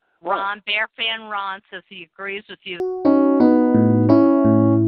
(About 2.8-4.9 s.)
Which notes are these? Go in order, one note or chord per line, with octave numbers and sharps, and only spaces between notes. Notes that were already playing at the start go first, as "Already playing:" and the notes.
Already playing: F#4
C#4 D#4
B3 D#4
A2
C#4 E4
A2